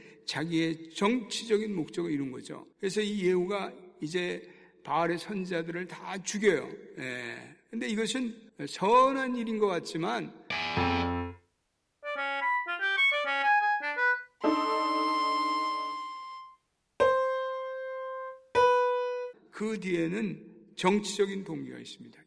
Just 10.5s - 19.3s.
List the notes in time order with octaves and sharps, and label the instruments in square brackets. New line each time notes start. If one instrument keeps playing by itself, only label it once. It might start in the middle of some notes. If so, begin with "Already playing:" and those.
[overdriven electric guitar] G#4 D5
[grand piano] F2
[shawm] D5
C#4
B5
F4
G4
C#6
D5
C#4
G#5
G#5
D4
B4
[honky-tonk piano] D4 D#4 A4 [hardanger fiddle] C6
[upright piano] C5
B4